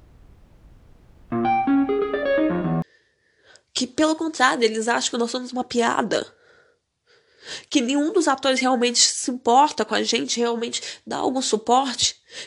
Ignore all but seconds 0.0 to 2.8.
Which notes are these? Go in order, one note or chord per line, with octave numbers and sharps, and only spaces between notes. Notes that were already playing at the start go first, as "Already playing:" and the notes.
A#2
G5
C#4
G#4
G#4
D5
C#5
D#4
F2
E2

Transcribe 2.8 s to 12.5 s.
Que, pelo contrário, eles acham que nós somos uma piada. Que nenhum dos atores realmente se importa com a gente, realmente dá algum suporte.